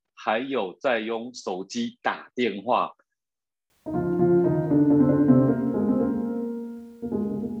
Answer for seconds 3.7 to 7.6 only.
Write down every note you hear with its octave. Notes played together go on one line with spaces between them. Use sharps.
D#4
F3 F4
F3 F4
D#3 D#4
D3 D4
D3 D4
C4
D3 D4
C3 C4
A#3
G#3
C4
A#3
A#3
G#3
G#3
A#3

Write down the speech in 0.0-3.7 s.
还有在用手机打电话